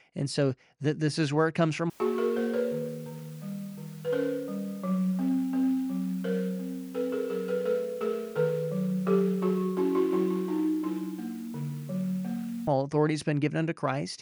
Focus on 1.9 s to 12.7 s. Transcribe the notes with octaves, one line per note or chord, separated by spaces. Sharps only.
A#3 F#4 G#4
G#4 A#4
A#3 A#4 C5
B4 C#5
D#3
D#3
G3
D#3
B4
C#4 A#4 C5
G3
F#3
C4
C4
F#3
F#3 A#4 C5
C4
C4 A4 B4
G#4 A#4
F#3 G#4 A#4
A4 B4
A3 A4 B4
A3 G#4 A#4
D#3 A4 B4
F#3
F#3 G4 A4
F#3 F#4 G#4
C#4 E4 F#4
E4 F#4
F#3 E4 F#4
E4 F#4
D4 D#4 F4
F#3 D4 E4
A#3
D3
F#3
A#3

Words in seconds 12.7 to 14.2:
All authority has been given unto Christ.